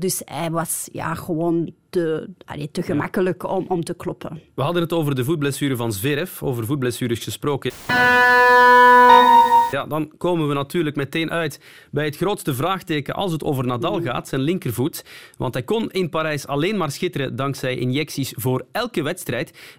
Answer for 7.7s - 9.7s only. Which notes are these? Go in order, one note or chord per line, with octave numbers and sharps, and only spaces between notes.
B3
A#5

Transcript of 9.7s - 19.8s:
Ja, dan komen we natuurlijk meteen uit bij het grootste vraagteken als het over Nadal gaat, zijn linkervoet. Want hij kon in Parijs alleen maar schitteren dankzij injecties voor elke wedstrijd.